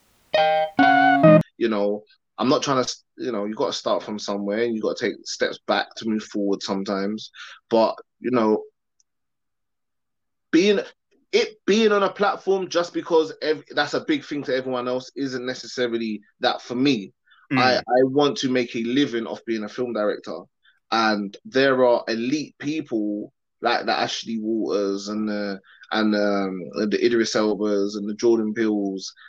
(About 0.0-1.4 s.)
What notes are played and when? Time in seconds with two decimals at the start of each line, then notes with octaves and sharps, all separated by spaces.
0.34 D#5 G5
0.79 C#4 F5 F#5
1.23 E3 G#3 D#4 D#5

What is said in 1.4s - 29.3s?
you know, I'm not trying to. You know, you got to start from somewhere, and you got to take steps back to move forward sometimes. But you know, being it being on a platform just because ev- that's a big thing to everyone else isn't necessarily that for me. Mm. I, I want to make a living off being a film director. And there are elite people like the Ashley Walters and the and um, the Idris Elbas and the Jordan Peeles